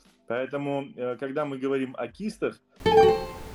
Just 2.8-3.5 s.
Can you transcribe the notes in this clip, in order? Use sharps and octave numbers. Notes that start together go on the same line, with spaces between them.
A4
G#5
G5
F#4
C5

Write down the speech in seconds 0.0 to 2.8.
Поэтому, э, когда мы говорим о кистах,